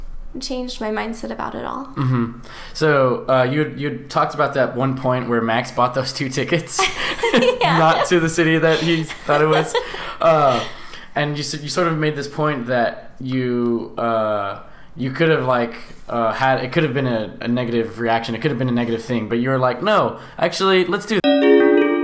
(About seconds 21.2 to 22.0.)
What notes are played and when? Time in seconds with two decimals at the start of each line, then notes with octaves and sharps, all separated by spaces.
21.24 C#4 D5
21.42 F4 G#4
21.60 D4
21.77 F4 A4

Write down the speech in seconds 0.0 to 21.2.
changed my mindset about it all hmm So uh, you you talked about that one point where Max bought those two tickets, not to the city that he thought it was, uh, and you you sort of made this point that you uh, you could have like uh, had it could have been a, a negative reaction. It could have been a negative thing, but you were like, no, actually, let's do